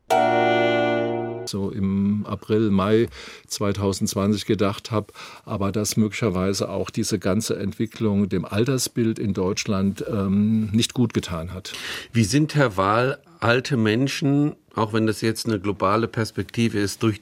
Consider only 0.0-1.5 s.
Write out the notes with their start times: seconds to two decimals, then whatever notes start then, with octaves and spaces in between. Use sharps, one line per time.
0.10 A#2 D4 F#4 A#4 E5 F#5 G5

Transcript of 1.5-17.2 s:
so im April, Mai 2020 gedacht habe, aber dass möglicherweise auch diese ganze Entwicklung dem Altersbild in Deutschland ähm, nicht gut getan hat. Wie sind, Herr Wahl, alte Menschen, auch wenn das jetzt eine globale Perspektive ist, durch